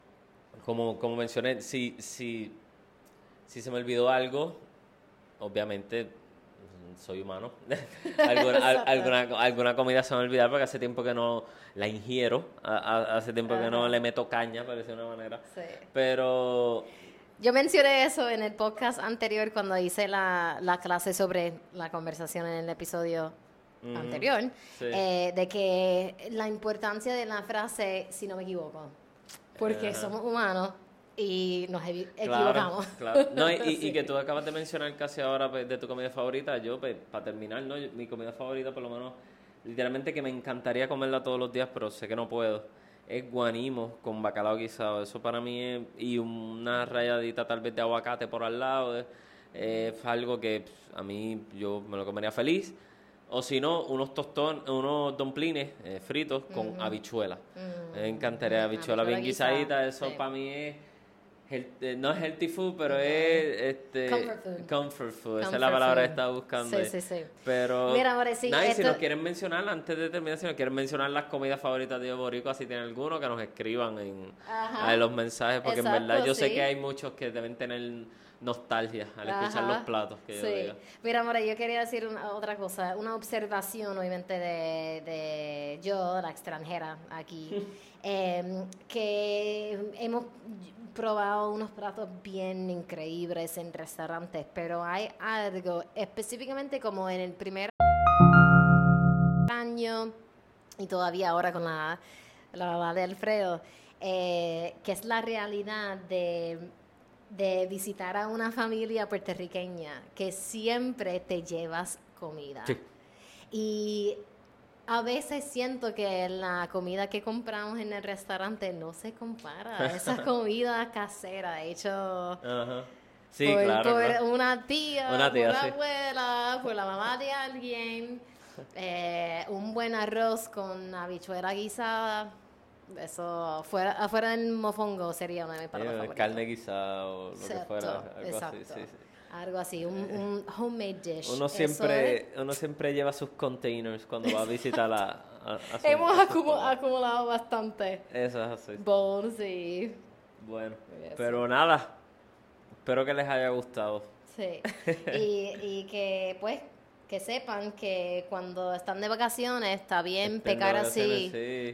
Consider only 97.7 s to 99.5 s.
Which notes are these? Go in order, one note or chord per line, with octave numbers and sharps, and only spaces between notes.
D#2 F5
D#6
C#3 F3
F6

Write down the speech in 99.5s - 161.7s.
año y todavía ahora con la, la mamá de Alfredo, eh, que es la realidad de, de visitar a una familia puertorriqueña que siempre te llevas comida. Sí. Y a veces siento que la comida que compramos en el restaurante no se compara a esa comida casera, hecho. Sí, por, claro. por claro. una tía, Una tía, por la abuela, por la mamá de alguien, eh, un buen arroz con habichuela guisada. Eso, fuera, afuera del mofongo sería una de mis Eh, palabras favoritas. carne guisada o lo que fuera, algo exacto. así. Sí, sí. Algo así, un, un homemade dish. Uno siempre, uno siempre lleva sus containers cuando va a visitar a, a, a su- es- Hemos a acumulado bastante Eso es así. bowls y... Bueno, pero nada. Espero que les haya gustado. Sí. Y, y que pues que sepan que cuando están de vacaciones está bien Estén pecar así sí.